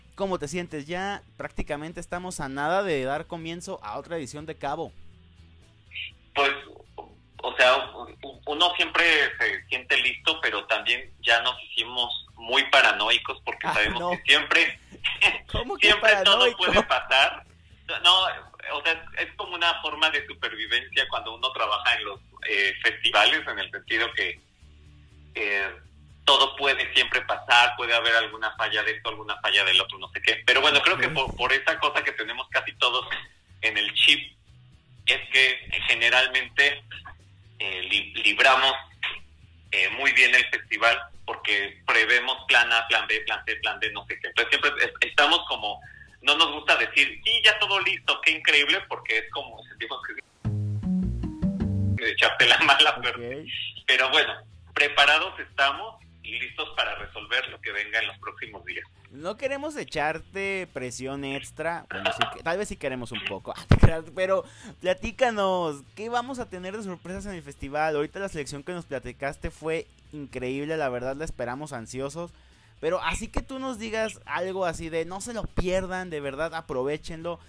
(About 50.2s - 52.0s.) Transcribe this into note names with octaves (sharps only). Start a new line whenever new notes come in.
G#2
F#3
A#1
D#4
E3 G3
D2 G2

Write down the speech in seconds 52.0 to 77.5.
es echarte la mala, pero, pero bueno, preparados estamos y listos para resolver lo que venga en los próximos días. No queremos echarte presión extra, bueno, tal vez sí queremos un poco, pero platícanos, ¿qué vamos a tener de sorpresas en el festival? Ahorita la selección que nos platicaste fue increíble, la verdad la esperamos ansiosos. Pero así que tú nos digas algo así de no se lo pierdan, de verdad aprovechenlo.